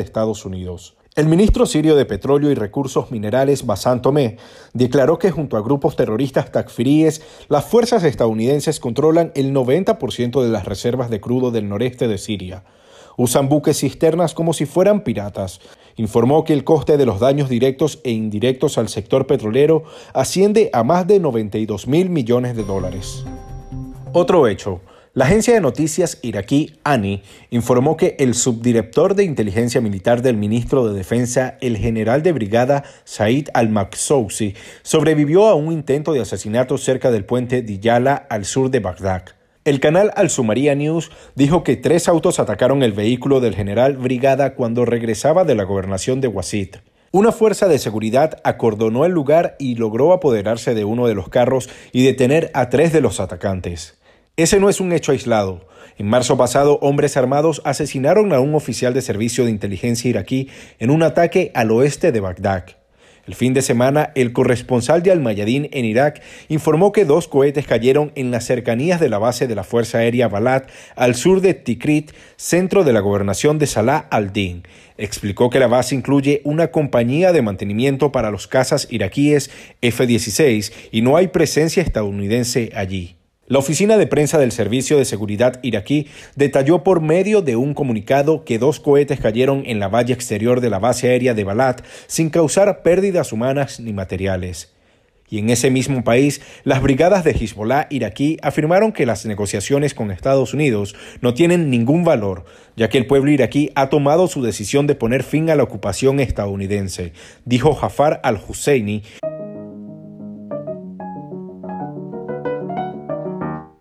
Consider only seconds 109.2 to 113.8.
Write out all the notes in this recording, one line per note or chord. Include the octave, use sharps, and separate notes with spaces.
D#3 D#5
G#3
G#2
G#2
D#3
G#3
G#2
G#2
D3 D5
F#3 D#5
F#2
F#2 G#5
D3
F#3
F#2
F#2
G#5
D3 F#5
F#3
D2 A#4
D2 B4
D3 B4
F#3
F5
D2 F#5
D2
D#3 D5
F#3
D#2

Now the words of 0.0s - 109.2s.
Estados Unidos. El ministro sirio de Petróleo y Recursos Minerales, Basan Tomé, declaró que junto a grupos terroristas takfiríes, las fuerzas estadounidenses controlan el 90% de las reservas de crudo del noreste de Siria. Usan buques cisternas como si fueran piratas. Informó que el coste de los daños directos e indirectos al sector petrolero asciende a más de 92 mil millones de dólares. Otro hecho. La agencia de noticias iraquí ANI informó que el subdirector de inteligencia militar del ministro de Defensa, el general de brigada Said al-Maksousi, sobrevivió a un intento de asesinato cerca del puente Diyala al sur de Bagdad. El canal Al-Sumaria News dijo que tres autos atacaron el vehículo del general Brigada cuando regresaba de la gobernación de Wasit. Una fuerza de seguridad acordonó el lugar y logró apoderarse de uno de los carros y detener a tres de los atacantes. Ese no es un hecho aislado. En marzo pasado, hombres armados asesinaron a un oficial de servicio de inteligencia iraquí en un ataque al oeste de Bagdad. El fin de semana, el corresponsal de Al-Mayadin en Irak informó que dos cohetes cayeron en las cercanías de la base de la Fuerza Aérea Balad, al sur de Tikrit, centro de la gobernación de Salah al-Din. Explicó que la base incluye una compañía de mantenimiento para los cazas iraquíes F-16 y no hay presencia estadounidense allí. La oficina de prensa del Servicio de Seguridad iraquí detalló por medio de un comunicado que dos cohetes cayeron en la valla exterior de la base aérea de Balat sin causar pérdidas humanas ni materiales. Y en ese mismo país, las brigadas de Hezbollah iraquí afirmaron que las negociaciones con Estados Unidos no tienen ningún valor, ya que el pueblo iraquí ha tomado su decisión de poner fin a la ocupación estadounidense, dijo Jafar al-Husseini,